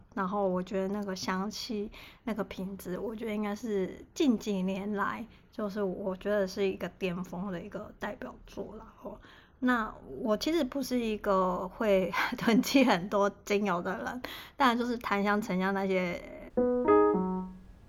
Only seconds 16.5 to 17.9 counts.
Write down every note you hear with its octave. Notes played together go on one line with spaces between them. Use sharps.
B3
D#4 G#4
F#3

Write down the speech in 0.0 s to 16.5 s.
然后我觉得那个香气、那个品质，我觉得应该是近几年来就是我觉得是一个巅峰的一个代表作了哦。那我其实不是一个会 囤积很多精油的人，当然就是檀香、沉香那些